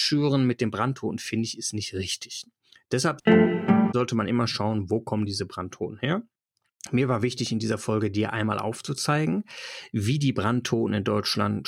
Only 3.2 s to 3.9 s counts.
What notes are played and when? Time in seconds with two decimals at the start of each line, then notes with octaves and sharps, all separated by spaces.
3.27 G2 F3 A3
3.68 A2 G3